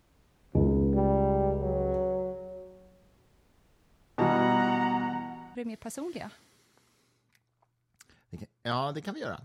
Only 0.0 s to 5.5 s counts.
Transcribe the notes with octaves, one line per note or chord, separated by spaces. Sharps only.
G#1 C#2
G3
F#3
B2 E3 G3 F#5 A#5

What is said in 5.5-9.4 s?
det mer personliga. Det kan, ja, det kan vi göra.